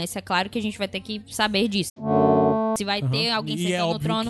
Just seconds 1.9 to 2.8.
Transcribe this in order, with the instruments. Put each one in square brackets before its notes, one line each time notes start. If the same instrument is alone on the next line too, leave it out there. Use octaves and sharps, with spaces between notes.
[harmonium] F#2 D3 A3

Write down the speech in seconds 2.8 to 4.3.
Se vai ter Aham. alguém e é sentando no óbvio trono.